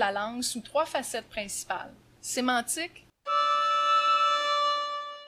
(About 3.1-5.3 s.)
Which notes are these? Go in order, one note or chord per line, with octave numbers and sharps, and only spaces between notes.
D5 E6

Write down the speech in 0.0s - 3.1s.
la langue sous trois facettes principales sémantique,